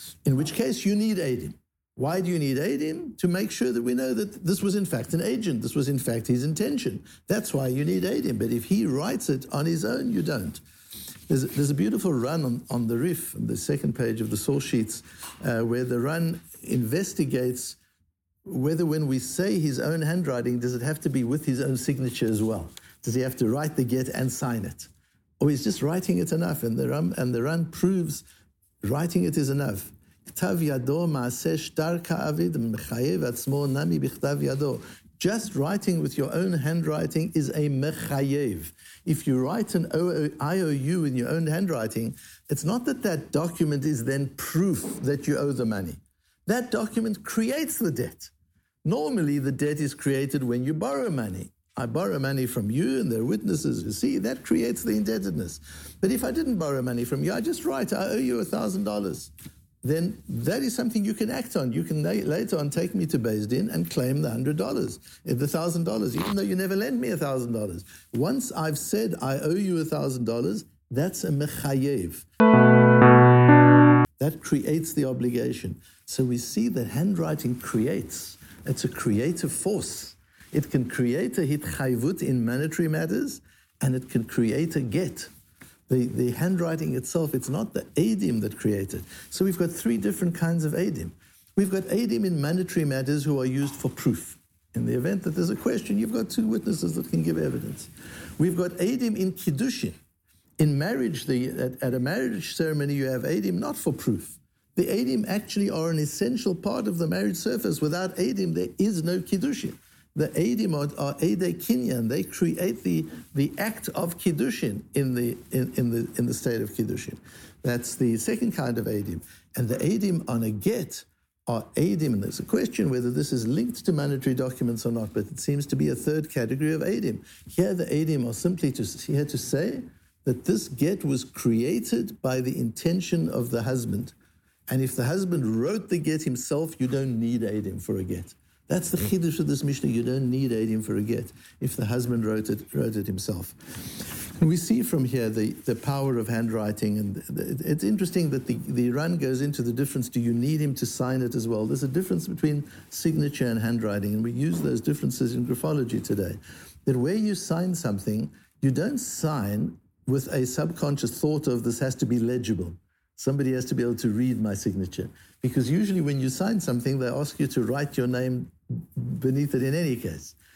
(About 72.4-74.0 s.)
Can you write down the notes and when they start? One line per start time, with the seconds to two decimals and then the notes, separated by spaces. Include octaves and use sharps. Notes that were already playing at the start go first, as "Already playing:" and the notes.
Already playing: A3 B4
72.53 B2
73.02 B2
73.49 D4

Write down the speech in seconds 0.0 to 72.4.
in which case you need Adim. Why do you need Adim? To make sure that we know that this was in fact an agent, this was in fact his intention. That's why you need Adim. But if he writes it on his own, you don't. There's, there's a beautiful Ran on, on the Rif, on the second page of the source sheets, uh, where the Ran investigates whether when we say his own handwriting, does it have to be with his own signature as well? Does he have to write the get and sign it? Or is just writing it enough? And the Ran, and the Ran proves writing it is enough. Just writing with your own handwriting is a mechayev. If you write an IOU in your own handwriting, it's not that that document is then proof that you owe the money. That document creates the debt. Normally, the debt is created when you borrow money. I borrow money from you and there are witnesses who see that creates the indebtedness. But if I didn't borrow money from you, I just write, I owe you a thousand dollars then that is something you can act on. You can later on take me to Beis Din and claim the hundred dollars, eh, the thousand dollars, even though you never lent me a thousand dollars. Once I've said I owe you a thousand dollars, that's a mechayev.